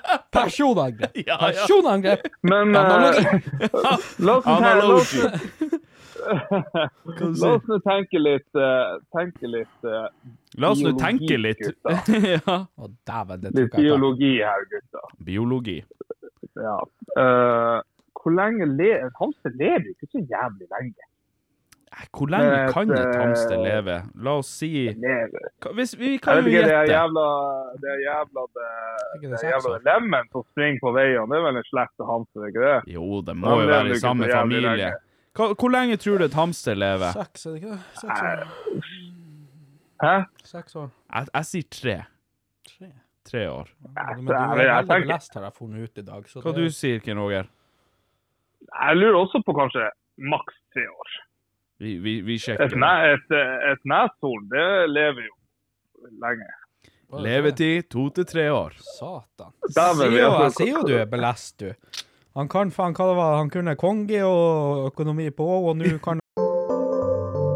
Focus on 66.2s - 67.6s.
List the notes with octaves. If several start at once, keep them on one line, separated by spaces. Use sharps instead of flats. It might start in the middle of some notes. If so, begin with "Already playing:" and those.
F#3 A4 C5
C4 B4 D5
C5
G2 B4 D5
D3 A4 C5